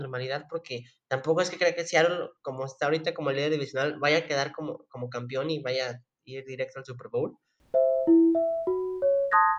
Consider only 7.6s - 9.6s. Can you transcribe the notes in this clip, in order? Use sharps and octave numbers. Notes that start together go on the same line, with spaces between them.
C5 E5
E4
E5
F#4
C#5
A5 C6 D#6 F#6 G#6 A#6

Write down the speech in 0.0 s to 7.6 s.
normalidad porque tampoco es que crea que Seattle, como está ahorita como líder divisional, vaya a quedar como, como campeón y vaya a ir directo al Super Bowl.